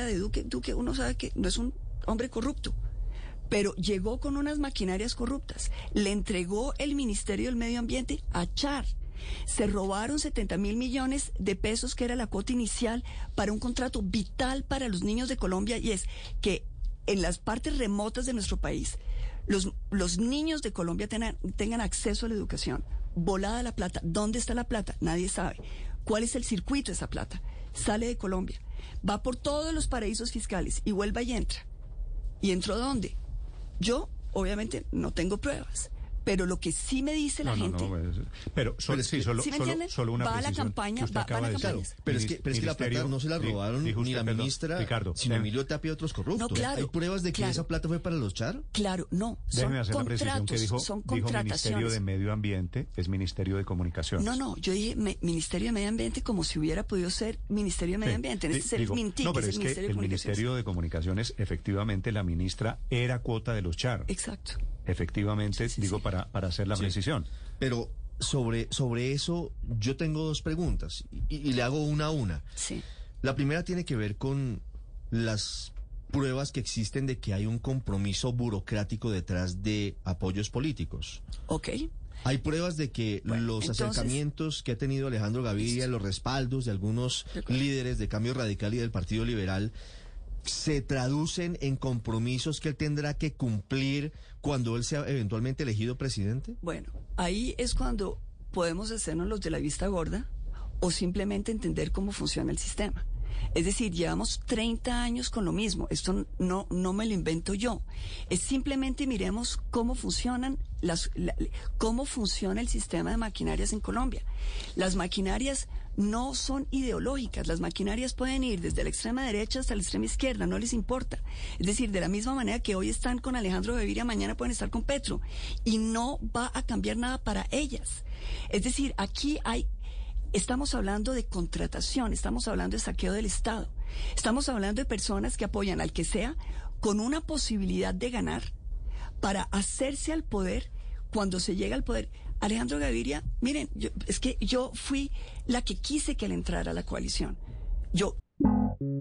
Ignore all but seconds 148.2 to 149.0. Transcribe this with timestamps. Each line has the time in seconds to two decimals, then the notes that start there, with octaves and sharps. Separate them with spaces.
148.40 C#4
148.43 F#1 G#3 B3
148.81 C#3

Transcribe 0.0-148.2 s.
de Duque, Duque uno sabe que no es un hombre corrupto, pero llegó con unas maquinarias corruptas, le entregó el Ministerio del Medio Ambiente a Char. Se robaron 70 mil millones de pesos, que era la cuota inicial para un contrato vital para los niños de Colombia, y es que en las partes remotas de nuestro país, los, los niños de Colombia tengan, tengan acceso a la educación. Volada la plata. ¿Dónde está la plata? Nadie sabe. ¿Cuál es el circuito de esa plata? Sale de Colombia, va por todos los paraísos fiscales y vuelve y entra. ¿Y entró dónde? Yo, obviamente, no tengo pruebas. Pero lo que sí me dice la No, no, gente. no, pues, pero solo, Pero es sí, solo, ¿Sí solo, solo una Va a la campaña, que usted va- va a la de campaña. Pero es que, pero es que la plata no se la robaron dijo ni usted, la perdón, ministra, Ricardo, sino déjeme- Emilio Tapia y otros corruptos. No, claro, ¿Hay pruebas de que claro. esa plata fue para los char? Claro, no. Déjeme hacer la precisión que dijo, son dijo Ministerio de Medio Ambiente, es Ministerio de Comunicaciones. No, no, yo dije me- Ministerio de Medio Ambiente como si hubiera podido ser Ministerio de Medio Sí, Ambiente. En di- este digo, MINTIC, no, pero es es el que Ministerio de el Comunicaciones. Ministerio de Comunicaciones, efectivamente, la ministra era cuota de los char. Exacto. Efectivamente, Sí, sí, digo, sí. Para, para hacer la precisión. Pero sobre, sobre eso yo tengo dos preguntas y, y le hago una a una. Sí. La primera tiene que ver con las pruebas que existen de que hay un compromiso burocrático detrás de apoyos políticos. Ok. Hay pruebas de que Bueno, los entonces- acercamientos que ha tenido Alejandro Gaviria, los respaldos de algunos líderes de Cambio Radical y del Partido Liberal, se traducen en compromisos que él tendrá que cumplir cuando él sea eventualmente elegido presidente? Bueno, ahí es cuando podemos hacernos los de la vista gorda o simplemente entender cómo funciona el sistema. Es decir, llevamos 30 años con lo mismo. Esto no, no me lo invento yo. Es simplemente miremos cómo funcionan las, la- cómo funciona el sistema de maquinarias en Colombia. Las maquinarias no son ideológicas. Las maquinarias pueden ir desde la extrema derecha hasta la extrema izquierda. No les importa. Es decir, de la misma manera que hoy están con Alejandro Gaviria, mañana pueden estar con Petro. Y no va a cambiar nada para ellas. Es decir, aquí hay Estamos hablando de contratación, estamos hablando de saqueo del Estado, estamos hablando de personas que apoyan al que sea con una posibilidad de ganar para hacerse al poder cuando se llega al poder. Alejandro Gaviria, miren, yo- es que yo fui la que quise que él entrara a la coalición. Yo